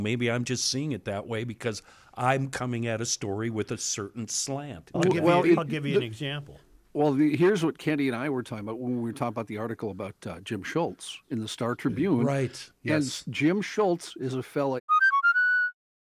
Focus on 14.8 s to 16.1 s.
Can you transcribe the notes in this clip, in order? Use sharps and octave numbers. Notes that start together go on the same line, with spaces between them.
D#6
G6
C#6
F6
F#6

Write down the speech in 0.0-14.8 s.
Maybe I'm just seeing it that way because I'm coming at a story with a certain slant. I'll give Well, you, it- I'll give you an example. Well, the, here's what Kenny and I were talking about when we were talking about the article about uh, Jim Schultz in the Star Tribune. Right. Yes. And Jim Schultz is a fella.